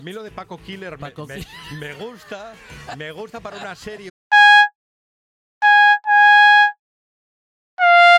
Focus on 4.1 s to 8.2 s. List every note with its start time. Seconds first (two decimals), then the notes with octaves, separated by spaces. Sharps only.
4.32 G#5
5.63 G#5
6.07 G#5
7.81 F5